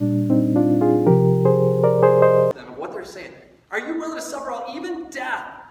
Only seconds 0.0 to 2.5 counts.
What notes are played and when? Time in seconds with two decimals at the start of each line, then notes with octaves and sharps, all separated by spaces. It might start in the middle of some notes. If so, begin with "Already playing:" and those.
Already playing: A#2 G3 D4
0.30 C4 D#4
0.56 D4 F4
0.81 F4 G#4
1.06 C3 F3 G4 A#4
1.45 G#4 C5
1.83 A#4 D5
2.03 G#4 C5
2.22 C5 D#5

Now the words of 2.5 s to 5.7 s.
them and what they're saying. Are you willing to suffer all, even death,